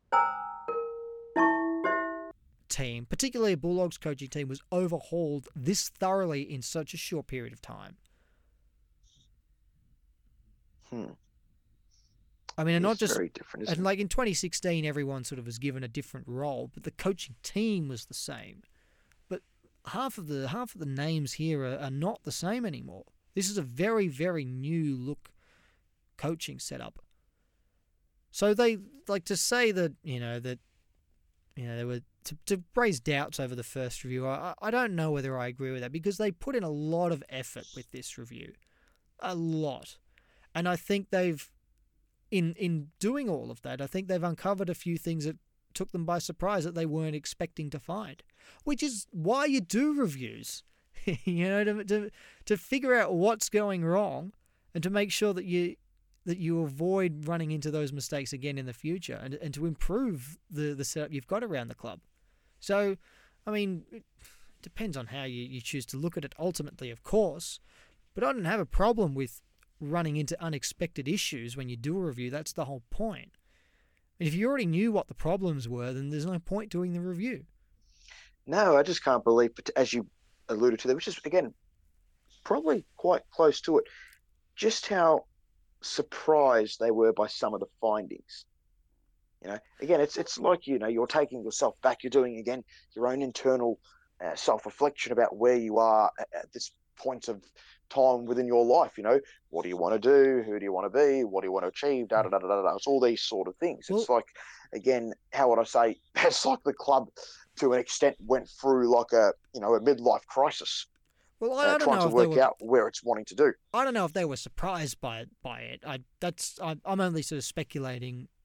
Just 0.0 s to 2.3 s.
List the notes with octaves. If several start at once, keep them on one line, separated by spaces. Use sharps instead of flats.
C5 G5 G#5 A#5 D#6 E6
A#4
E4 E5 A5 C#6
G4 C5 E5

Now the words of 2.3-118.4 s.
team, particularly a Bulldogs coaching team, was overhauled this thoroughly in such a short period of time. Hmm. I mean, and not just very different. And like in 2016, everyone sort of was given a different role, but the coaching team was the same. But half of the half of the names here are, are not the same anymore. This is a very very new look coaching setup. So they like to say that you know that you know they were to, to raise doubts over the first review. I I don't know whether I agree with that because they put in a lot of effort with this review, a lot, and I think they've in in doing all of that, I think they've uncovered a few things that took them by surprise that they weren't expecting to find, which is why you do reviews, you know, to, to to figure out what's going wrong and to make sure that you that you avoid running into those mistakes again in the future and, and to improve the, the setup you've got around the club. So, I mean, it depends on how you, you choose to look at it ultimately, of course, but I don't have a problem with running into unexpected issues when you do a review. That's the whole point. If you already knew what the problems were, then there's no point doing the review. No, I just can't believe, as you alluded to there, which is again probably quite close to it, just how surprised they were by some of the findings. You know, again, it's it's like you know you're taking yourself back. You're doing again your own internal uh, self reflection about where you are at, at this point of time within your life. You know, what do you want to do? Who do you want to be? What do you want to achieve? Da da da da da. It's all these sort of things. Well, it's like, again, how would I say? It's like the club, to an extent, went through like a you know a midlife crisis. Well, I, uh, don't trying know to work were, out where it's wanting to do. I don't know if they were surprised by it. By it, I that's I, I'm only sort of speculating